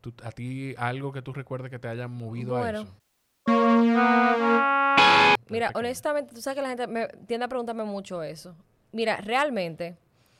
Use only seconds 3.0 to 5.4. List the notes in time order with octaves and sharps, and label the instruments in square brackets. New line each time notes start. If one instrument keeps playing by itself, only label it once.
[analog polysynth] A#3 [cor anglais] C#5
[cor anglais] B3
C#4
[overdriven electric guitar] G#4 B4 [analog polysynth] A5